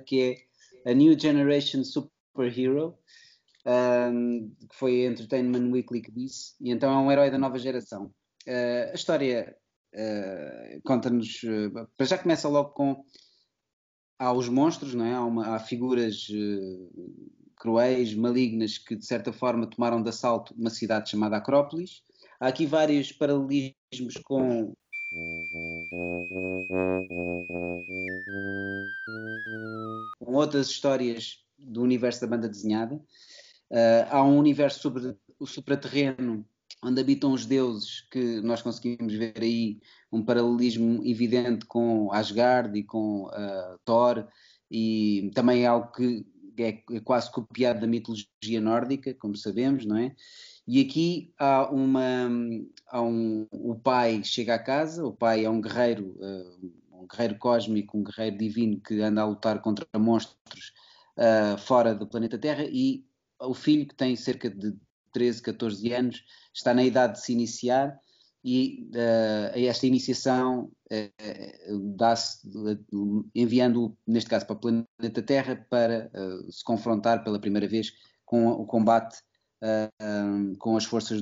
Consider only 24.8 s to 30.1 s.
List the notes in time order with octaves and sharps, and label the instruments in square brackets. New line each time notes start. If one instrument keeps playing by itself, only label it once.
[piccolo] D7
[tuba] E2
E2
[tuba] F2 [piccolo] D#7
[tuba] F#2
F#2
[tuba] F2 [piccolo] D#7
[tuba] F2
[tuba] F#2 [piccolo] D7
[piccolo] A6
[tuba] G2 [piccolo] G6
[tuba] A2 [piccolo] F6
[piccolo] F#6
G6
G#6
[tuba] A2 [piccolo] G6
[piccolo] F#6
F6
E6
D#6